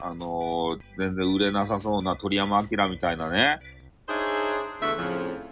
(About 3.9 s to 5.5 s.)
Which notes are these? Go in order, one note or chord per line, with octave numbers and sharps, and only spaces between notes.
D4 D#4 G#4 C5 C#5 E5
E2 D3 A3 F#4 E5
F2 A2 C#3 F3